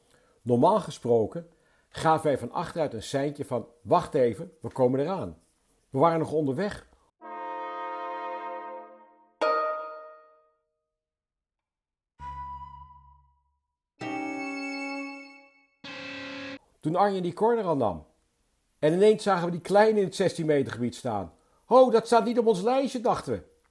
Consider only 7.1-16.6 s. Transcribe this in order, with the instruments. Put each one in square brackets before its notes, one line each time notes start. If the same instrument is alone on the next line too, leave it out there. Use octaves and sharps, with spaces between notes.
[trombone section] A3 D#4 F4 C5
[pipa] A#4 D#5
[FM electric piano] C#2 [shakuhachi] B5
[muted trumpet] C#4 [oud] D#4 G4 [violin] C#7 E7
[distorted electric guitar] C#4 C5